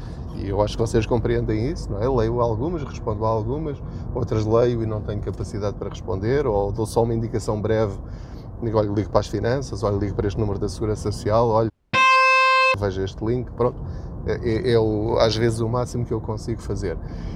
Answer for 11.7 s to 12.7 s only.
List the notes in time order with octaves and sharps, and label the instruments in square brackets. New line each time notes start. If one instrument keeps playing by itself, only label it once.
[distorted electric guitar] C5